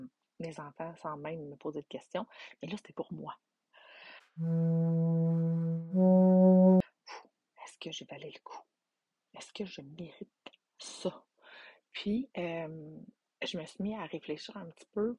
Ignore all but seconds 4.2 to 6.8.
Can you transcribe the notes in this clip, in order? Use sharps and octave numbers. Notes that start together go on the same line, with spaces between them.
E3
F#3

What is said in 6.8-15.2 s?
Est-ce que j'ai valé le coup? Est-ce que je mérite ça? Puis, je me suis mis à réfléchir un petit peu.